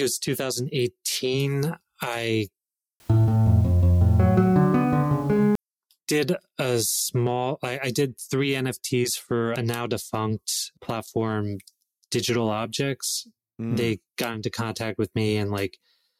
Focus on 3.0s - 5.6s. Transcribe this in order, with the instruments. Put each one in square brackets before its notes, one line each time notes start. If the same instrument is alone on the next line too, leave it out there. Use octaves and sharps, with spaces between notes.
[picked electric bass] A2
A2
F2
F2
F2
A2
F#3
F#3
D3
B3
D3
C#3
G#3